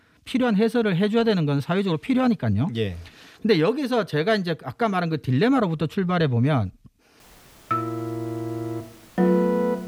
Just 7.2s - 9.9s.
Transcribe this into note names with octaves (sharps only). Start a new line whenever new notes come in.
A#2 E4 E6
F#3 A3 B3 F4 B4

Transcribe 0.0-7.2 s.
필요한 해설을 해줘야 되는 건 사회적으로 필요하니까요. 예. 근데 여기서 제가 이제 아까 말한 그 딜레마로부터 출발해 보면